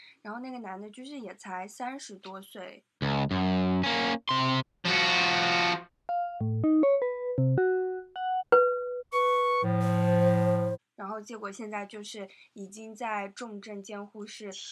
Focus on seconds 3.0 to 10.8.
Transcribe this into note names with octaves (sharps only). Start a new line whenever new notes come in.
C#2
F#2
A#3 C#4
C3 C6
F3 F#4
F5
A2
D#4
C#5
B4
C3
F#4
F#5
B4
B4 C#6
A2 F3
C5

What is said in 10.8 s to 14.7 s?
然后结果现在就是已经在重症监护室